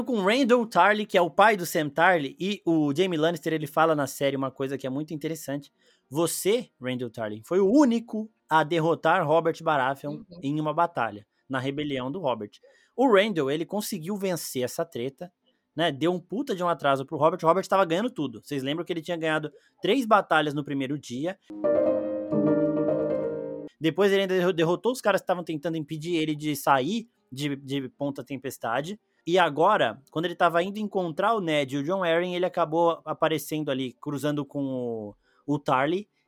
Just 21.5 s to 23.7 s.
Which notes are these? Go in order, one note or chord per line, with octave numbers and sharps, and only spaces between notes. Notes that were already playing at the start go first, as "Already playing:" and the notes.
Already playing: G#2
A#4 D5
C5 D#5
C5 D#5
D#3 G#3 D4 A#4 D5
A#4 D5
A#4 D5
C5 D#5
A#4 D5
C5
A#4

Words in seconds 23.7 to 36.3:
Depois ele ainda derro- derrotou os caras que estavam tentando impedir ele de sair de, de Ponta Tempestade. E agora, quando ele estava indo encontrar o Ned e o John Arryn, ele acabou aparecendo ali, cruzando com o, o Tarly